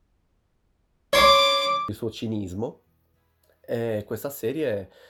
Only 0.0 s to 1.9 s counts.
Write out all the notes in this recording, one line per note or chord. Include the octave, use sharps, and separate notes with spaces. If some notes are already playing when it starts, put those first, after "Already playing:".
C#5 C6 D6